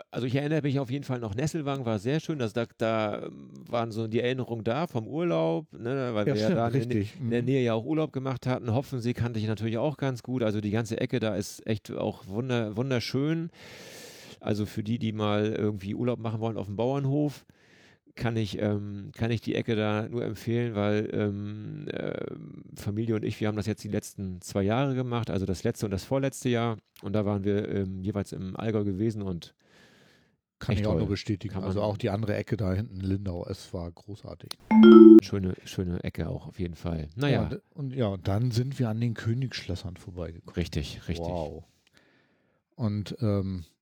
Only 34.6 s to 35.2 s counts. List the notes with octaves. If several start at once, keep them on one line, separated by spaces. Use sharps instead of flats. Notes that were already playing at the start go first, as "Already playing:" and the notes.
A3
F4
E4